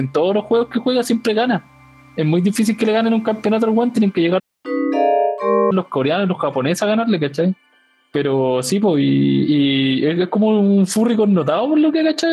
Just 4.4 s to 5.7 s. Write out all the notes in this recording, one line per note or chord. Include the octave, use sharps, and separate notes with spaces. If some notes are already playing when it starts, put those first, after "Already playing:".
C#4 D#4 F#4 B4
G#4 A4 D5 D#5 F5 A#5
G#3 G4 A#4 D5 C6 C#6